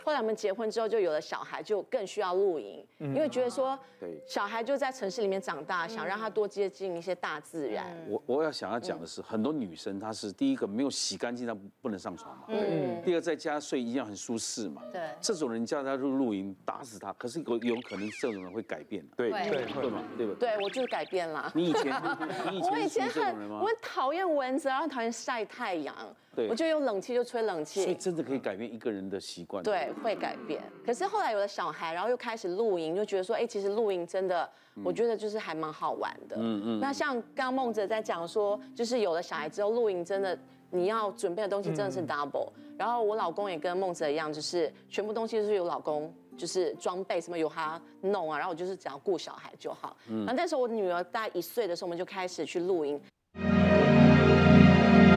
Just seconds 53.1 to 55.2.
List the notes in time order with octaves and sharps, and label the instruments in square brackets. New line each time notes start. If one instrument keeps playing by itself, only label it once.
[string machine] F2 D3 G3 A#3 D#5
F5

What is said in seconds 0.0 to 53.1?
后来我们结婚之后就有了小孩，就更需要露营，因为觉得说，小孩就在城市里面长大，想让他多接近一些大自然。我我要想要讲的是，很多女生她是第一个没有洗干净，她不能上床嘛。嗯。第二在家睡一样很舒适嘛。对。这种人叫她入露营，打死她。可是有有可能这种人会改变。对对对嘛，对吧？对，我就是改变了。你以前你以前是 这种人吗？我讨。讨厌蚊子，然后讨厌晒太阳，对，我就用冷气就吹冷气，所以真的可以改变一个人的习惯。对，会改变。可是后来有了小孩，然后又开始露营，就觉得说，哎，其实露营真的，我觉得就是还蛮好玩的。嗯嗯。那像刚梦哲在讲说，就是有了小孩之后，露营真的 你要准备的东西真的是 double。然后我老公也跟孟哲一样，就是全部东西都是由老公。就是装备什么由他弄啊，然后我就是只要顾小孩就好。嗯，然后那时候我女儿大概一岁的时候，我们就开始去露营。